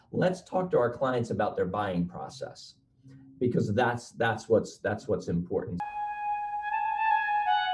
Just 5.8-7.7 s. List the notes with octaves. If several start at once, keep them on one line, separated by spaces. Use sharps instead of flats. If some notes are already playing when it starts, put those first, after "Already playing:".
Already playing: G#5
G#5
A5
G#5
A5
G#5
F#5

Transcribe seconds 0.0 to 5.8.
Let's talk to our clients about their buying process because that's that's what's that's what's important.